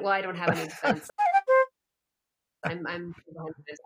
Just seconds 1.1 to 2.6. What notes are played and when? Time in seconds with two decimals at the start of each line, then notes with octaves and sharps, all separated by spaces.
1.18 G#5
1.26 F5
1.32 G5
1.47 C5